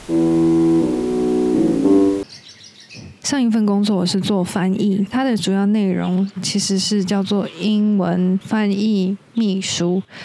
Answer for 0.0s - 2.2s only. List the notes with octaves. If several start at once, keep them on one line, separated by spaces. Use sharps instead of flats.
E2
B1
A1
G2